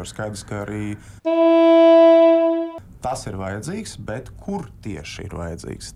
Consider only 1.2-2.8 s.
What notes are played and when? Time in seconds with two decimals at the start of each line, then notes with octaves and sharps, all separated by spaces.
1.26 E4